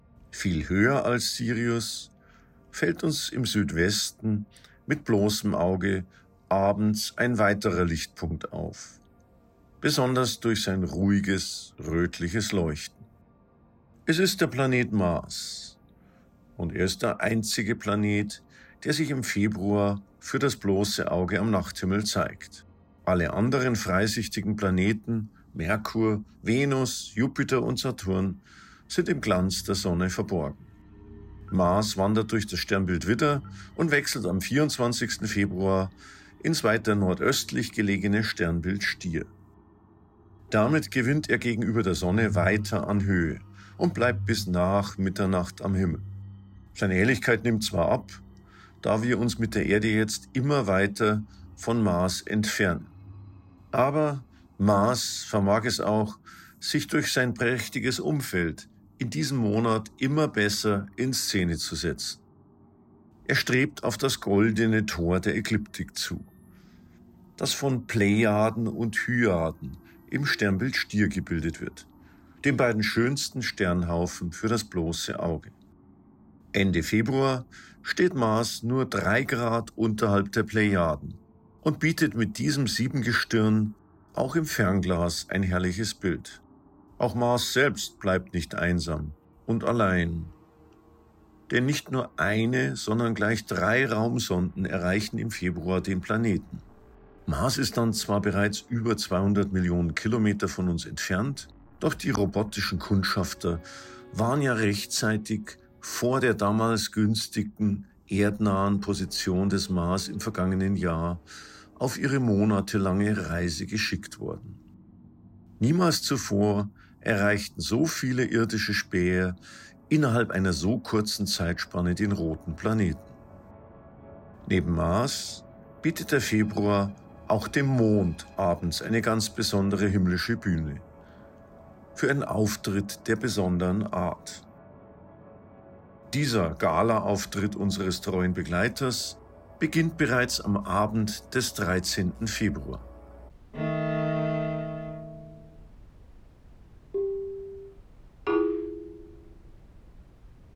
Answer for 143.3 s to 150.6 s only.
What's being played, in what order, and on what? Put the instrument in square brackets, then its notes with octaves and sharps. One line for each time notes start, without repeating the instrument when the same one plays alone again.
[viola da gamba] D#3 A3
[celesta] G4
[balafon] E4 F4 G#4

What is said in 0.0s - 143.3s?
Viel höher als Sirius fällt uns im Südwesten mit bloßem Auge abends ein weiterer Lichtpunkt auf, besonders durch sein ruhiges, rötliches Leuchten. Es ist der Planet Mars und er ist der einzige Planet, der sich im Februar für das bloße Auge am Nachthimmel zeigt. Alle anderen freisichtigen Planeten, Merkur, Venus, Jupiter und Saturn, sind im Glanz der Sonne verborgen. Mars wandert durch das Sternbild Widder und wechselt am 24. Februar ins weiter nordöstlich gelegene Sternbild Stier. Damit gewinnt er gegenüber der Sonne weiter an Höhe und bleibt bis nach Mitternacht am Himmel. Seine Helligkeit nimmt zwar ab, da wir uns mit der Erde jetzt immer weiter von Mars entfernen. Aber Mars vermag es auch, sich durch sein prächtiges Umfeld in diesem Monat immer besser in Szene zu setzen. Er strebt auf das goldene Tor der Ekliptik zu, das von Plejaden und Hyaden im Sternbild Stier gebildet wird, den beiden schönsten Sternhaufen für das bloße Auge. Ende Februar steht Mars nur drei Grad unterhalb der Plejaden und bietet mit diesem Siebengestirn auch im Fernglas ein herrliches Bild. Auch Mars selbst bleibt nicht einsam und allein. Denn nicht nur eine, sondern gleich drei Raumsonden erreichen im Februar den Planeten. Mars ist dann zwar bereits über 200 Millionen Kilometer von uns entfernt, doch die robotischen Kundschafter waren ja rechtzeitig vor der damals günstigen erdnahen Position des Mars im vergangenen Jahr auf ihre monatelange Reise geschickt worden. Niemals zuvor erreichten so viele irdische Späher innerhalb einer so kurzen Zeitspanne den roten Planeten. Neben Mars bietet der Februar auch dem Mond abends eine ganz besondere himmlische Bühne. Für einen Auftritt der besonderen Art. Dieser Gala-Auftritt unseres treuen Begleiters beginnt bereits am Abend des 13. Februar,